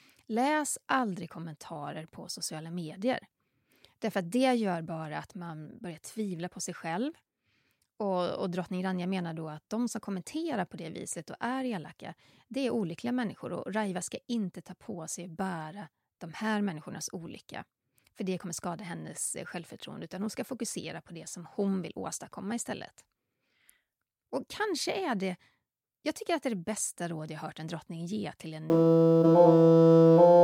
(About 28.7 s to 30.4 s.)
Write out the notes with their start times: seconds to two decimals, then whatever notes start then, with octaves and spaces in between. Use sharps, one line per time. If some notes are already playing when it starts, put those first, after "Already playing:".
Already playing: E3
29.24 E3
29.35 F3
29.46 E3
30.18 F3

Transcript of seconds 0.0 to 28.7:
läs aldrig kommentarer på sociala medier. Därför att det gör bara att man börjar tvivla på sig själv. Och, och drottning Ranja menar då att de som kommenterar på det viset och är elaka, det är olyckliga människor och Raiva ska inte ta på sig att bära de här människornas olycka. För det kommer skada hennes eh, självförtroende, utan hon ska fokusera på det som hon vill åstadkomma istället. Och kanske är det, jag tycker att det är det bästa råd jag hört en drottning ge till en